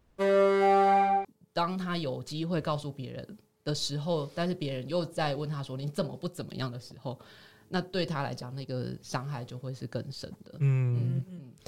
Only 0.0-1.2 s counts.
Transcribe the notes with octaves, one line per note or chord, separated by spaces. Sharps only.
G3 D5
G5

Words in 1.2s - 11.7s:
当他有机会告诉别人的时候，但是别人又在问他说：“你怎么不怎么样？”的时候，那对他来讲，那个伤害就会是更深的。嗯嗯，